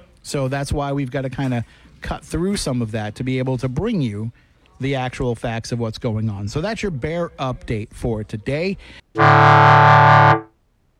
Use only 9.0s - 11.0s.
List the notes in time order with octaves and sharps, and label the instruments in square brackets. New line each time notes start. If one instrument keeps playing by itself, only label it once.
[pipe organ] A2 D3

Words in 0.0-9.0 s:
So that's why we've got to kind of cut through some of that to be able to bring you the actual facts of what's going on. So that's your bear update for today.